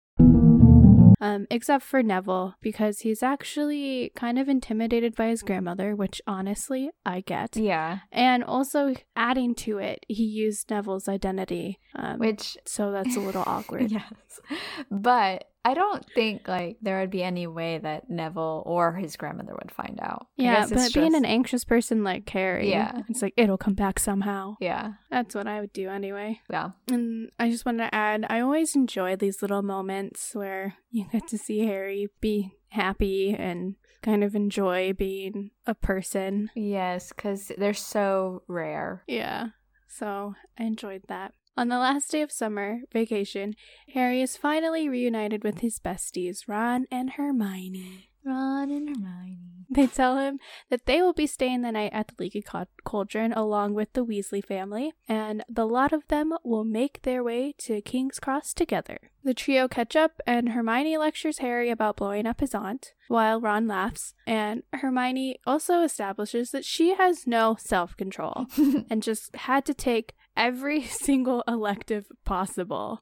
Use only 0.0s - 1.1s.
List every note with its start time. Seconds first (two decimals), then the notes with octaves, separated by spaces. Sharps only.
0.19 D#1 E3 B3
0.34 A#3
0.59 D#2 B2 A3 A#3
0.82 A#2 E3 G3 C4
0.96 A2 F3 G3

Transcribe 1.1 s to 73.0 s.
um, except for Neville, because he's actually kind of intimidated by his grandmother, which honestly, I get. Yeah, And also, adding to it, he used Neville's identity, um, which so that's a little awkward. yes, but I don't think like there would be any way that Neville or his grandmother would find out. Yeah, but it's being an anxious person like Carrie, Yeah. it's like it'll come back somehow. yeah, That's what I would do anyway. yeah, And I just wanted to add, I always enjoy these little moments where you get to see Harry be happy and kind of enjoy being a person. yes, because they're so rare. Yeah, so I enjoyed that. On the last day of summer vacation, Harry is finally reunited with his besties, Ron and Hermione. Ron and Hermione. they tell him that they will be staying the night at the Leaky Cauldron along with the Weasley family, and the lot of them will make their way to King's Cross together. The trio catch up, and Hermione lectures Harry about blowing up his aunt, while Ron laughs, and Hermione also establishes that she has no self control and just had to take every single elective possible.